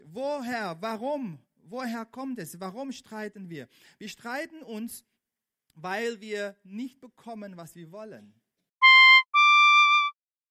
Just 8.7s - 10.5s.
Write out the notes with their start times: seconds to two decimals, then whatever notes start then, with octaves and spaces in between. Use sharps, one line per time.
8.82 C6
9.34 D6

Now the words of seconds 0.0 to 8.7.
Woher? Warum? Woher kommt es? Warum streiten wir? Wir streiten uns, weil wir nicht bekommen, was wir wollen.